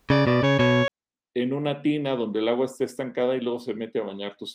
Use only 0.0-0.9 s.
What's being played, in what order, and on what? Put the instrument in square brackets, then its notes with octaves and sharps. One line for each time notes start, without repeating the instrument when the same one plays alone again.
[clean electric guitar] C#3 [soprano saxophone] D5
[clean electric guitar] B2 [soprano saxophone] D5
[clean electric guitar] C#3 [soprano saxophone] C#5
[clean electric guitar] B2 [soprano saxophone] C#5